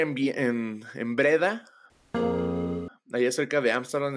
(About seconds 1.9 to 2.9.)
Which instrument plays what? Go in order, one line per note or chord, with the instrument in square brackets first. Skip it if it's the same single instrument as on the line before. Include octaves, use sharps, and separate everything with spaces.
[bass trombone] F2 [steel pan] A#3 [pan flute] G#4